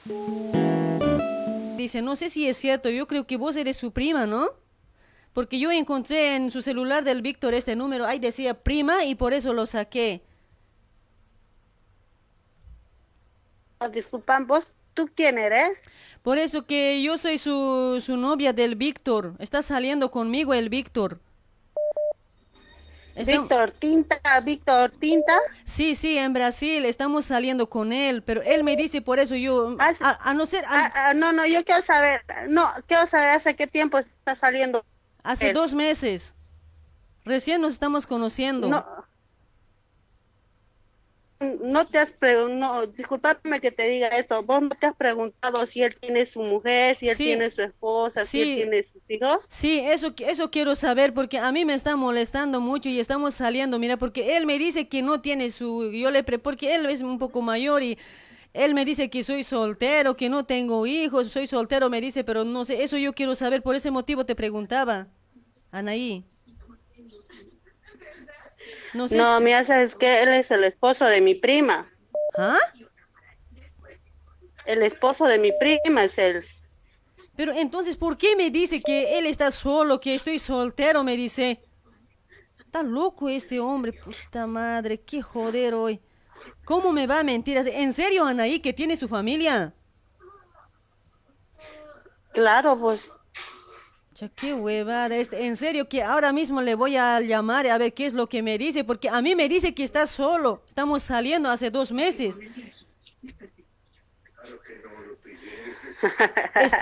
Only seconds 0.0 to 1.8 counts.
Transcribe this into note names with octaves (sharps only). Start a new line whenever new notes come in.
A3 G#4
A3
E3 G#3 A#3 C#4 F#4
D#2 D4 D5
E5
A3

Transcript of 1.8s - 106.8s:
dice, no sé si es cierto, yo creo que vos eres su prima, ¿no? Porque yo encontré en su celular del Víctor este número, ahí decía prima y por eso lo saqué. Oh, disculpan, ¿vos tú quién eres? Por eso que yo soy su, su novia del Víctor. Está saliendo conmigo el Víctor. Está- Víctor Tinta, Víctor Tinta. Sí, sí, en Brasil estamos saliendo con él, pero él me dice por eso yo, a, a no ser, Ah, ah, no, no, yo quiero saber, no, quiero saber hace qué tiempo está saliendo. Hace él. dos meses. Recién nos estamos conociendo. No. No te has preguntado, no, discúlpame que te diga esto, vos no te has preguntado si él tiene su mujer, si él Sí. tiene su esposa, si él tiene sus hijos. Sí, eso, eso quiero saber porque a mí me está molestando mucho y estamos saliendo, mira, porque él me dice que no tiene su, yo le pre, porque él es un poco mayor y él me dice que soy soltero, que no tengo hijos, soy soltero, me dice, pero no sé, eso yo quiero saber, por ese motivo te preguntaba, Anaí. No sé. No, si- mira, sabes que él es el esposo de mi prima. ¿Ah? El esposo de mi prima es él. Pero entonces, ¿por qué me dice que él está solo, que estoy soltero? Me dice. Está loco este hombre, puta madre, qué joder hoy. ¿Cómo me va a mentir? ¿En serio, Anaí, que tiene su familia? Claro, pues. Ya, qué huevada. es- En serio, que ahora mismo le voy a llamar a ver qué es lo que me dice, porque a mí me dice que está solo. Estamos saliendo hace dos meses. Es-